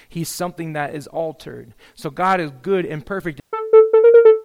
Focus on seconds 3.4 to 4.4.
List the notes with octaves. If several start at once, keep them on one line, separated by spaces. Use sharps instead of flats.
A4
A4
A4
A#4
A#4
A4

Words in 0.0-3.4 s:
He's something that is altered. So God is good and perfect.